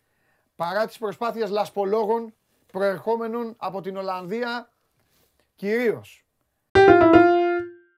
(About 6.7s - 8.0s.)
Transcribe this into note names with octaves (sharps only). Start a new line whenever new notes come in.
G4
F4
E4
F4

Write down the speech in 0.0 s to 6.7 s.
Παρά τις προσπάθειες λασπολόγων προερχόμενων από την Ολλανδία κυρίως.